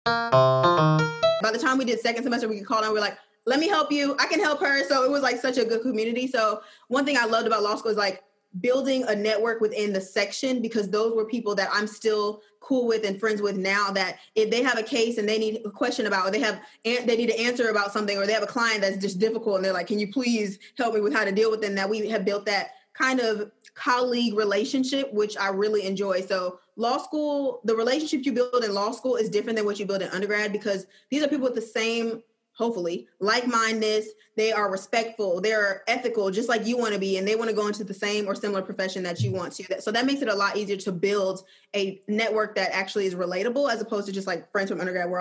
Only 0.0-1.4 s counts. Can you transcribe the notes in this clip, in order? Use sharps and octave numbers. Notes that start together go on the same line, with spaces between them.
A#3
C3
F3
D#3
A#4
E5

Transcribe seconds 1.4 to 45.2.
By the time we did second semester we get called on we're like let me help you. I can help her. So it was like such a good community. So one thing I loved about law school is like building a network within the section because those were people that I'm still cool with and friends with now that if they have a case and they need a question about or they have they need to answer about something or they have a client that's just difficult and they're like can you please help me with how to deal with them that we have built that kind of colleague relationship which I really enjoy so law school the relationship you build in law school is different than what you build in undergrad because these are people with the same hopefully like-mindedness they are respectful they're ethical just like you want to be and they want to go into the same or similar profession that you want to. So that makes it a lot easier to build a network that actually is relatable as opposed to just like friends from undergrad we're